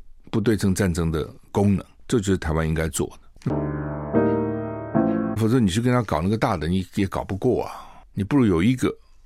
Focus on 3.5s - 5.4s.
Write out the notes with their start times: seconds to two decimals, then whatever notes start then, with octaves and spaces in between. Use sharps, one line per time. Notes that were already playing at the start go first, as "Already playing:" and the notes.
Already playing: D2 D3 A3 D#4 G4
4.13 A2 G3 A#3 D#4
4.94 A1 A2 F3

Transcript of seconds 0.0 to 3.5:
不对称战争的功能，这就是台湾应该做的。